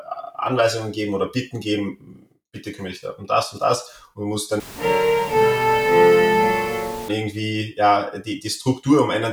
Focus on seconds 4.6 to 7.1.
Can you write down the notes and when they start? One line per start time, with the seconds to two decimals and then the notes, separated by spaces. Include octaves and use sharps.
4.78 D3 F#3 A#4
5.31 B2 G3 A4
5.84 C3 F3 G#3
6.37 A#2 F#3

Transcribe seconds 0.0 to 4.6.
Anweisungen geben oder Bitten geben, bitte kümmere dich um das und das und muss dann